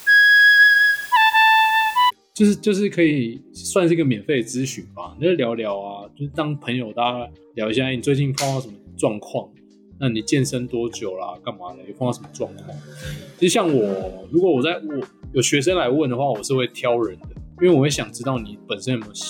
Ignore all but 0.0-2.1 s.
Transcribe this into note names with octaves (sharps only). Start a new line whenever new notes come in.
G#6
B5
A5
A5
B5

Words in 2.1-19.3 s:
就是就是可以算是一个免费咨询吧，你就聊聊啊，就是当朋友大家聊一下，你最近碰到什么状况？那你健身多久啦？干嘛的？有碰到什么状况？其实像我，如果我在我有学生来问的话，我是会挑人的，因为我会想知道你本身有没有